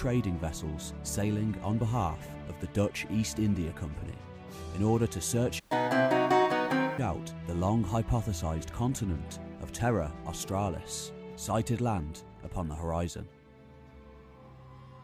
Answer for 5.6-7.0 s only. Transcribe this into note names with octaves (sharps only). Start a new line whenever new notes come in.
B2 B3 D#4
C3 C4 E4
F#3 D#4 F#4
F#3 D#4 F#4
F#3 B3 D#4
D#3 C4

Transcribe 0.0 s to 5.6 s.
trading vessels sailing on behalf of the Dutch East India Company in order to search